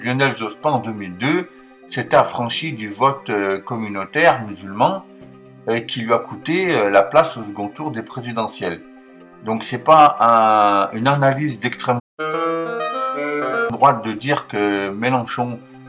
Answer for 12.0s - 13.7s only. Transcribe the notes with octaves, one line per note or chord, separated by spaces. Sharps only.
D#3
E3
A#3
D#5
C4
D3
C3
A#3